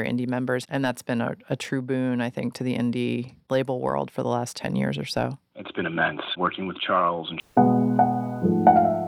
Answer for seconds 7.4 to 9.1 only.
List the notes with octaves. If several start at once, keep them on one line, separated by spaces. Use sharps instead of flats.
B2 G#3 B3 F#5
F#5
G#2 F3 A3
F#5
F5
E5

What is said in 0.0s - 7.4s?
indie members. And that's been a, a true boon, I think, to the indie label world for the last 10 years or so. It's been immense. Working with Charles and